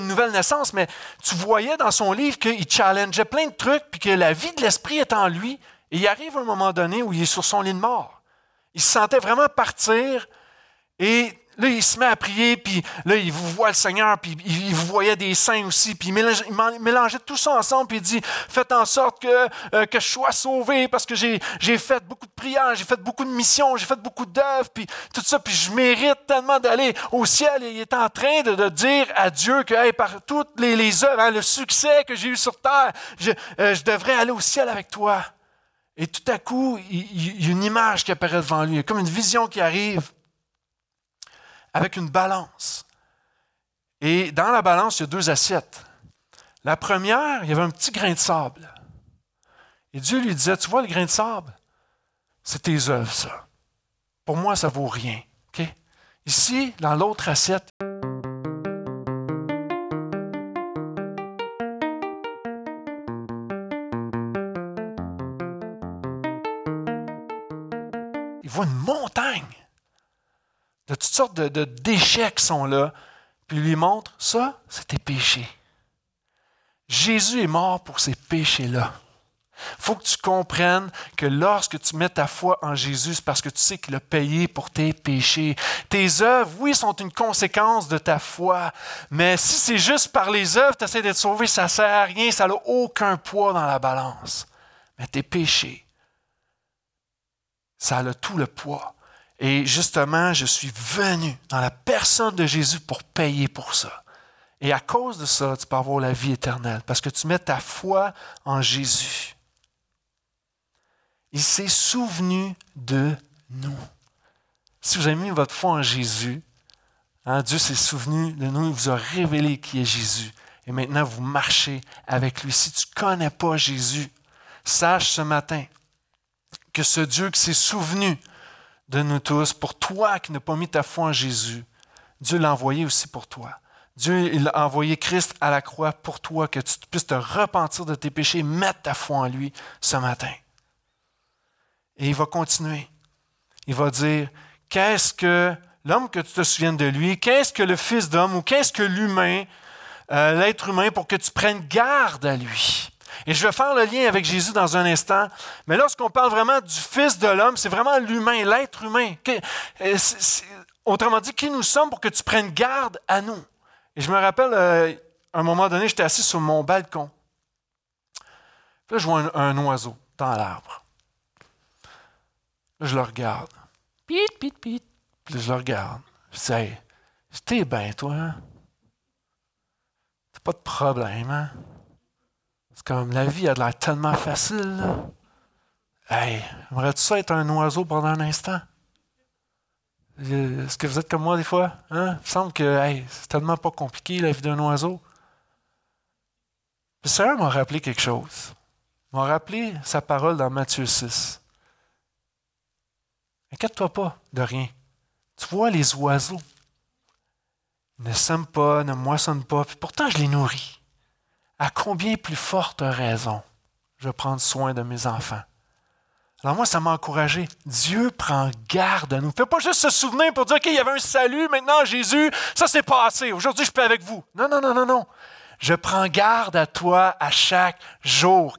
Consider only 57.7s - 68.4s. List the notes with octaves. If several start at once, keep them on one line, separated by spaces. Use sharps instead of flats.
G3
C3
C3
D#3
G3
C3
C3
D#3
D4
F4
D#3
G3
D4
F4
D#3
G3
G4
A#4
A#3
D#4
G4
A#4
A#3
D#4
D4
A#2
A#2
G3
D4
A#2
A#2
G3
F3
A3
F2
C3
F3
A3
F2
C3
D#4
A4
D#3
A#3
D#4
A4
D#3
A#3
A#3
D4